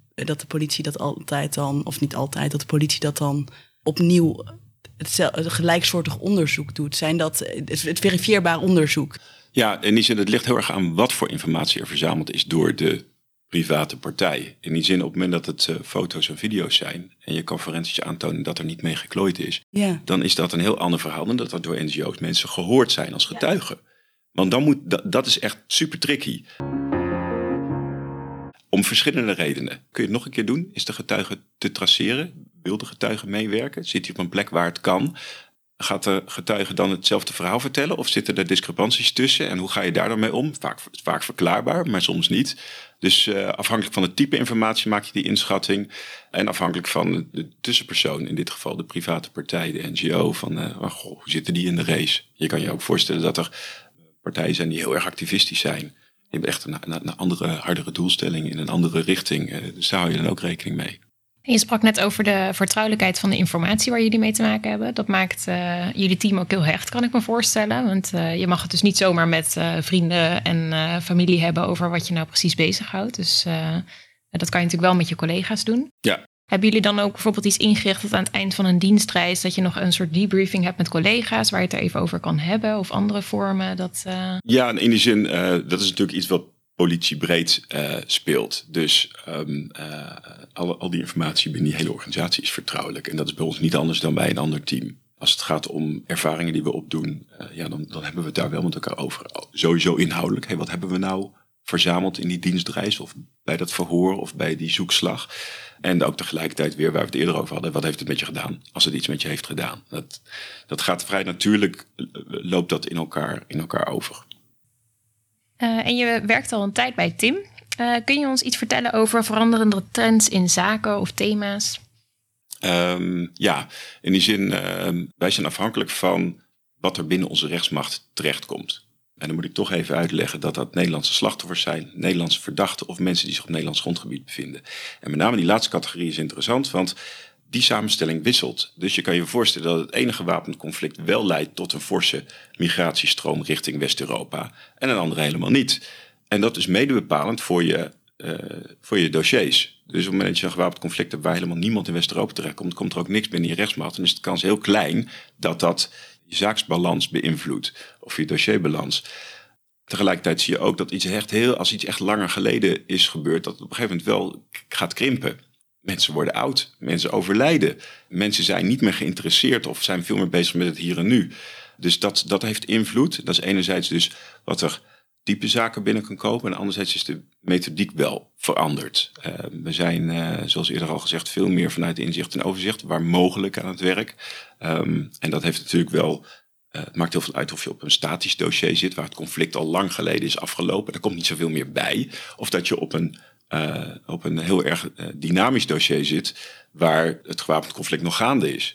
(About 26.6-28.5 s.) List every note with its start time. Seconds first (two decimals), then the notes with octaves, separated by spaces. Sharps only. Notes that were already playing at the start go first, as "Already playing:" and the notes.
Already playing: C#2 C#4
26.73 C#3
26.92 F2
27.12 F3
27.31 A#3
27.50 C#3
27.70 C#2